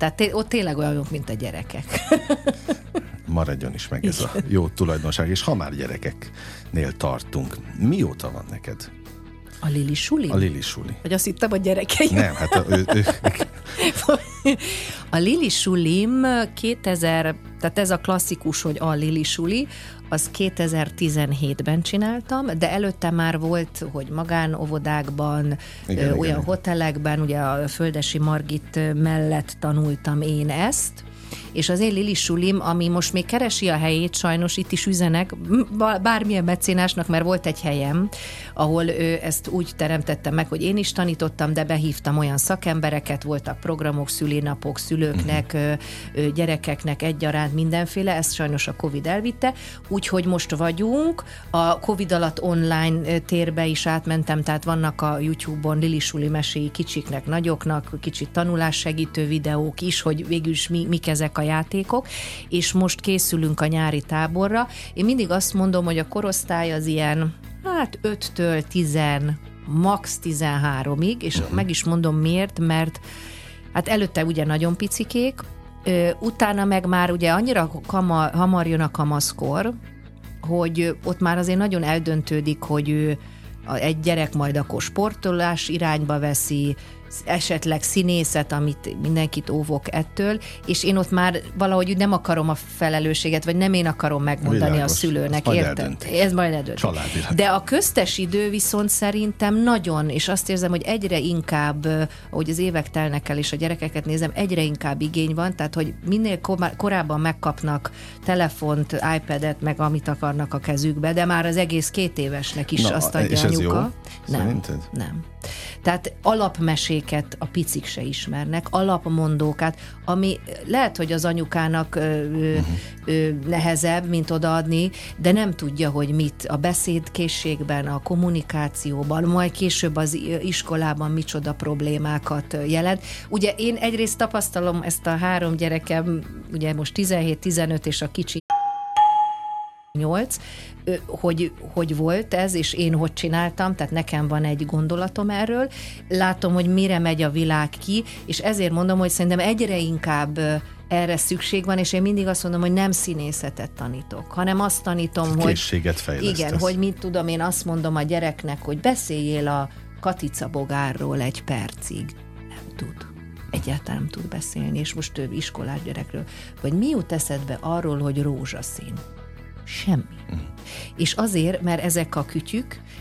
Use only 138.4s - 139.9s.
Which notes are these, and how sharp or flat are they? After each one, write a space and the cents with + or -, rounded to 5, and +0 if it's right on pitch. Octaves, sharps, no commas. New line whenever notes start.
G#5 -35
G#5 +20